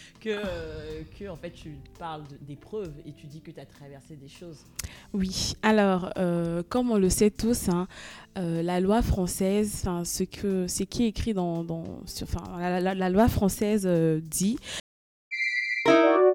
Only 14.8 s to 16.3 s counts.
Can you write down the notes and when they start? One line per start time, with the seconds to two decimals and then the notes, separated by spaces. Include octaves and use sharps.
15.31 B6 C7 D7
15.86 D#4 E4 A#4
16.03 F#4 D5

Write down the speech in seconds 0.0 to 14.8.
que, euh, que, en fait, tu parles de- d'épreuves et tu dis que tu as traversé des choses? Oui, alors, comme on le sait tous, hein, la loi française, ce, que, ce qui est écrit dans, dans sur- la, la- loi française dit